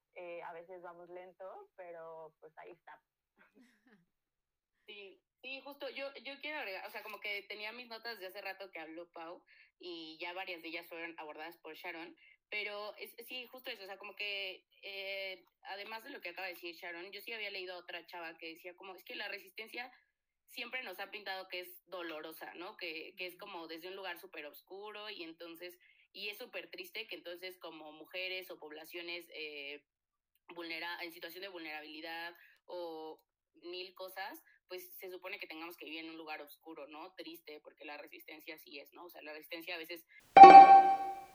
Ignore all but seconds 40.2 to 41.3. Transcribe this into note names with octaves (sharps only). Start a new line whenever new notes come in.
G5
F#4
G5